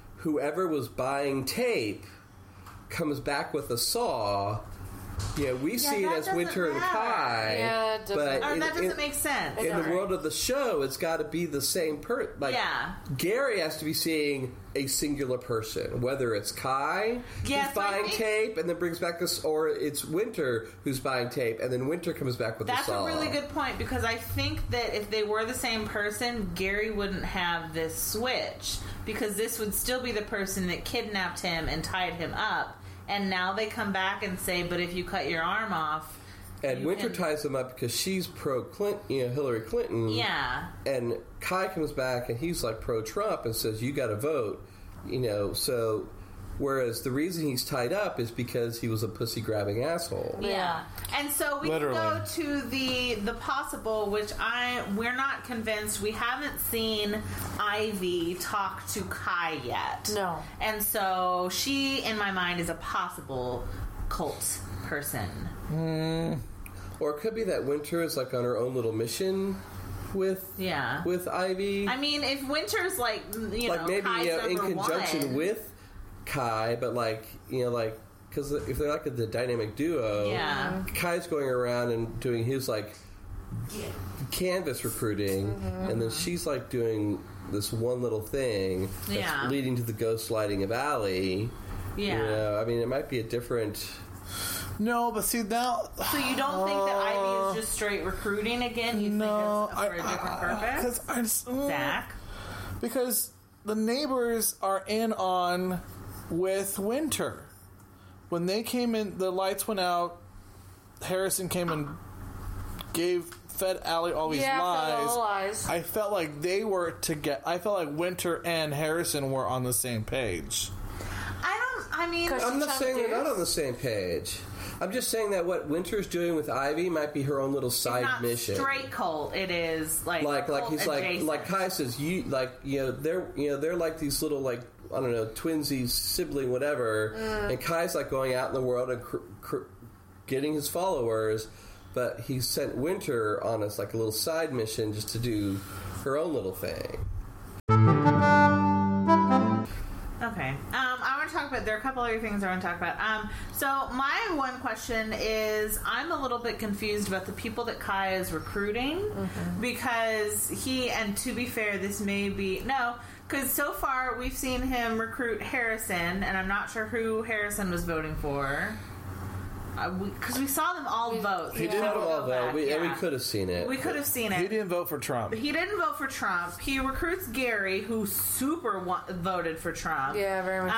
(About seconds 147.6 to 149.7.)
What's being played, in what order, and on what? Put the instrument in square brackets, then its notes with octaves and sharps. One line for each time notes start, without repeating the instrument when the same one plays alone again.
[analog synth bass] A2 [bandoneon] A4
[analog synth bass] E3 [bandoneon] G4
[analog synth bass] D3
[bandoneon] D4
[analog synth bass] G2
[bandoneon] D4
[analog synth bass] G2 [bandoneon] E4
[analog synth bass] G2
[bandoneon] C4
[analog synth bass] A2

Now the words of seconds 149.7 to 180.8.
Okay. Um, I want to talk about. There are a couple other things I want to talk about. Um, so my one question is, I'm a little bit confused about the people that Kai is recruiting because he. And to be fair, this may be no, because so far we've seen him recruit Harrison, and I'm not sure who Harrison was voting for. Because we, saw them all vote. he So did we'll vote, go though back, we, yeah. we could have seen it We could have seen it. He didn't vote for Trump. He didn't vote for Trump. He recruits Gary, who super wa- voted for Trump. Yeah, very much so.